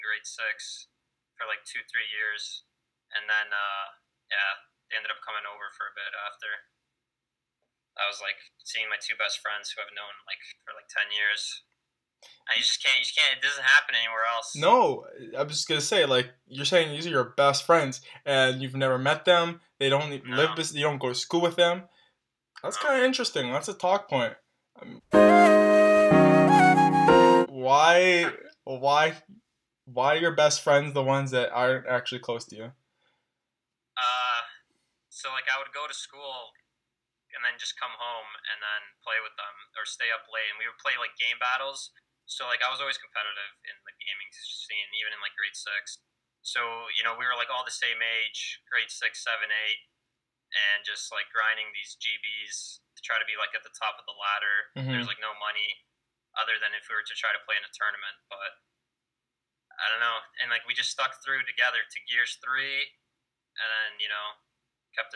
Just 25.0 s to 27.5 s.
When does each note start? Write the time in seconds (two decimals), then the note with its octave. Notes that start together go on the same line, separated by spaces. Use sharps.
25.13 G#3 D#4 F#4 C5 D#5
25.29 F5
25.46 D#5
26.11 D#3 F#3 C#4
26.48 G#5
26.59 F#5
26.75 G#5
26.92 G#5
27.08 F3 C4 F4 A#4 A#5